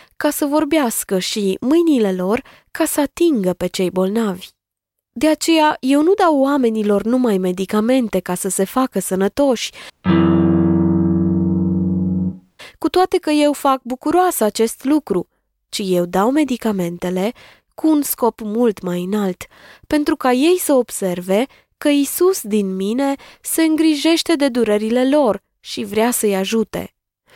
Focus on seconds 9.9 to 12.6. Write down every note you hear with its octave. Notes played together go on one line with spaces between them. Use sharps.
F#2 E3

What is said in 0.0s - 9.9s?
ca să vorbească și mâinile lor ca să atingă pe cei bolnavi. De aceea, eu nu dau oamenilor numai medicamente ca să se facă sănătoși,